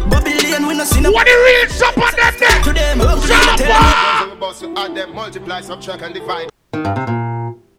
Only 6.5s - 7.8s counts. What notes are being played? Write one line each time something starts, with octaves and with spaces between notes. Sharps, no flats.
D#3
G2
C3
A#2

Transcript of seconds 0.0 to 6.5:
Babylon, we no see no. What the real shop on them there? To them, shop on. Boss, add them, multiply, subtract, and divide.